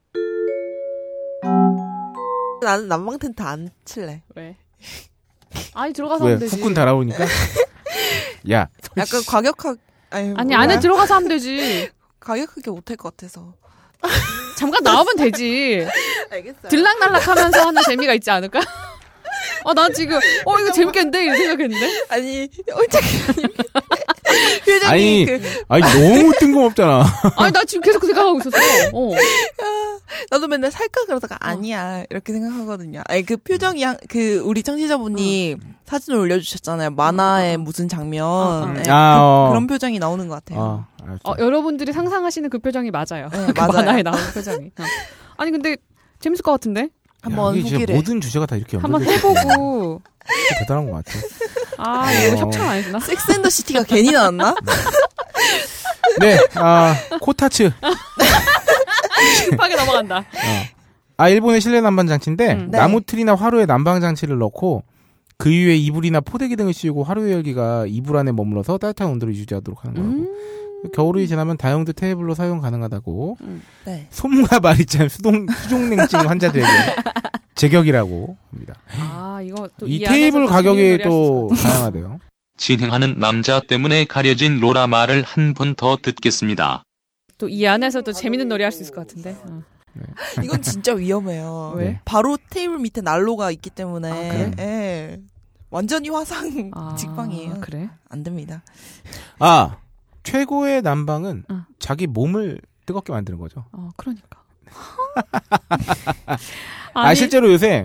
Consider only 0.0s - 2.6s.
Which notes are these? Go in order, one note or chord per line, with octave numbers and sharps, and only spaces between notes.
F4 A4
C#5
F#3 B3 G4 F#5 G#5 E6
G#5
B4 A#5 C6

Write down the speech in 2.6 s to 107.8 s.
나는 난방 텐트 안 칠래. 왜? 아니 들어가서 왜 하면 되지. 후끈 달아오니까? 야, 약간 과격하 아니, 아니. 안에 들어가서 하면 되지. 과격하게 못할 것 같아서. 잠깐 나오면 되지. 알겠어요. 들락날락 하면서 하는 재미가 있지 않을까? 어, 나 지금 어 이거 재밌겠는데 이런 생각했는데. 아니 홀짝이님 표정이 아니, 그 아니 너무 뜬금없잖아. 아니 나 지금 계속 그 생각하고 있었어. 어. 나도 맨날 살까 그러다가 아니야 이렇게 생각하거든요. 아니 그 표정이 한- 그 우리 청취자분이 사진을 올려주셨잖아요. 만화의 무슨 장면 어, 어. 네, 아, 그, 어. 그런 표정이 나오는 것 같아요. 아, 알았어. 어, 여러분들이 상상하시는 그 표정이 맞아요. 네, 그 맞아요. 만화에 나오는 표정이. 어. 아니 근데 재밌을 것 같은데? 한번 후기를 모든 주제가 다 이렇게 한번. 해보고. 대단한 것 같아. 아 이거 어. 협찬 안 해주나? 섹스앤더 시티가 괜히 나왔나? 네, 아, 코타츠. 급하게 넘어간다. 어. 아, 일본의 실내 난방 장치인데 음. 네. 나무 틀이나 화로에 난방 장치를 넣고 그 위에 이불이나 포대기 등을 씌우고 화로 열기가 이불 안에 머물러서 따뜻한 온도를 유지하도록 하는 거라고. 음. 겨울이 지나면 다용도 테이블로 사용 가능하다고. 네. 솜과 마리짠 수동 수족냉증 환자들에게 제격이라고 합니다. 아 이거 또이 테이블 또 가격이 또 다양하대요. 진행하는 남자 때문에 가려진 로라 말을 한번더 듣겠습니다. 또이 안에서도 재밌는 놀이 할수 있을 것 같은데. 어. 이건 진짜 위험해요. 왜? 바로 테이블 밑에 난로가 있기 때문에 아, 그래? 예. 완전히 화상 아, 직방이에요. 그래? 안 됩니다. 아 최고의 난방은 어. 자기 몸을 뜨겁게 만드는 거죠. 어 그러니까. 아 실제로 요새